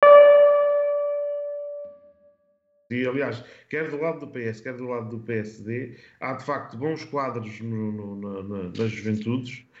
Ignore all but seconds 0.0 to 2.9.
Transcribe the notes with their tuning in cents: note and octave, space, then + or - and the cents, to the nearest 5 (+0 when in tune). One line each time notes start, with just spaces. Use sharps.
D5 -20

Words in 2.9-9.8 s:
E, aliás, quer do lado do PS, quer do lado do PSD, há de facto bons quadros no, no, na, nas juventudes